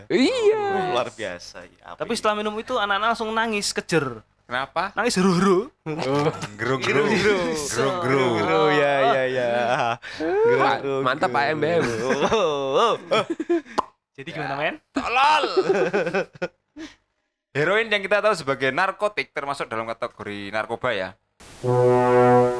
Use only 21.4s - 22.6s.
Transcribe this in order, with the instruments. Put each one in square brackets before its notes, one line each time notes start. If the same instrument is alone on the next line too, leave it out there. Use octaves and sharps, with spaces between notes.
[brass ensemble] B2